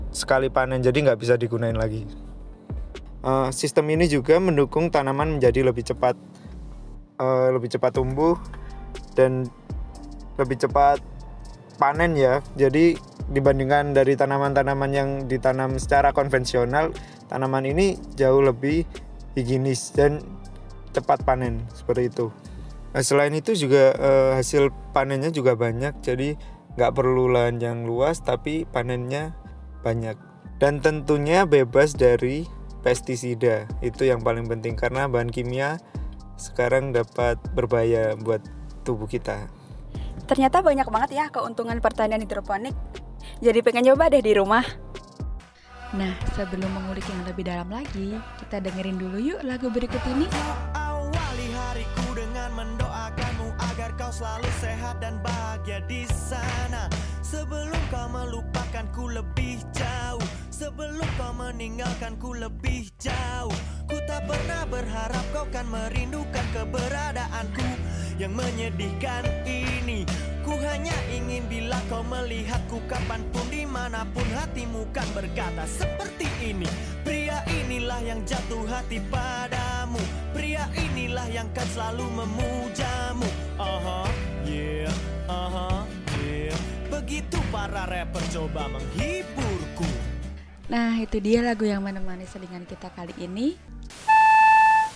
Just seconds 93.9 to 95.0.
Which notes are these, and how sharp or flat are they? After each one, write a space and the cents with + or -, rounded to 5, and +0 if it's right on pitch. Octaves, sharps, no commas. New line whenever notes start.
A5 -5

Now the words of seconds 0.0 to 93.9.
sekali panen. Jadi nggak bisa digunain lagi uh, sistem ini juga mendukung tanaman menjadi lebih cepat uh, lebih cepat tumbuh dan lebih cepat panen ya jadi dibandingkan dari tanaman-tanaman yang ditanam secara konvensional tanaman ini jauh lebih higienis dan cepat panen seperti itu. Nah, selain itu juga eh, hasil panennya juga banyak, jadi nggak perlu lahan yang luas tapi panennya banyak. Dan tentunya bebas dari pestisida, itu yang paling penting karena bahan kimia sekarang dapat berbahaya buat tubuh kita. Ternyata banyak banget ya keuntungan pertanian hidroponik. Jadi pengen coba deh di rumah. Nah, sebelum mengulik yang lebih dalam lagi, kita dengerin dulu yuk lagu berikut ini. Awali hariku dengan mendoakanmu agar kau selalu sehat dan bahagia di sana Sebelum kau melupakanku lebih jauh Sebelum kau meninggalkanku lebih jauh Ku tak pernah berharap kau kan merindukan keberadaanku. Yang menyedihkan ini Ku hanya ingin bila kau melihatku kapan pun di mana pun hatimu kan berkata seperti ini. Pria inilah yang jatuh hati padamu. Pria inilah yang kan selalu memujamu. Aha, yeah, aha, yeah. Begitu para rapper coba menghiburku Nah, itu dia lagu yang menemani selingan kita kali ini.